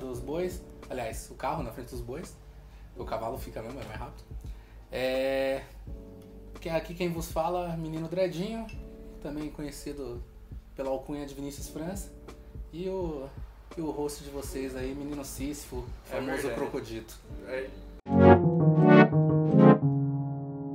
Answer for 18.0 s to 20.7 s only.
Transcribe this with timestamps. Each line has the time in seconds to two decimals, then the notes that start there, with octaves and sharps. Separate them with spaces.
18.08 F#2 C#3 F#3 A#3 C#4
18.26 F3
18.43 E3
18.60 D#3
18.77 D#3 F#3 A3 D4 F#4
19.12 D#3
19.29 D#3
19.47 D3 F3 G#3 C4
19.82 C#3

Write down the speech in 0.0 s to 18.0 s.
dos bois, aliás, o carro na frente dos bois, o cavalo fica mesmo, é mais rápido. É... Aqui quem vos fala, menino Dredinho, também conhecido pela alcunha de Vinícius França, e o, e o host de vocês aí, menino Sísifo, É famoso verdade. Crocodito. É,